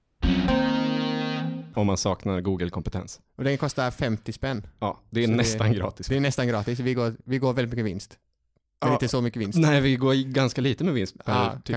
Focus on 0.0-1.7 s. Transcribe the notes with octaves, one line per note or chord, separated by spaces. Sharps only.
F3 F#3 C4 C#4
D#3 A#3 C4 A#4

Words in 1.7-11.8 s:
om man saknar Google-kompetens. Och den kostar 50 spänn. Ja, det är Så det- nästan gratis. Det är nästan gratis, vi går, vi går väldigt mycket vinst. Men Ja. inte så mycket vinst. Nej, vi går ganska lite med vinst per Ja, typ.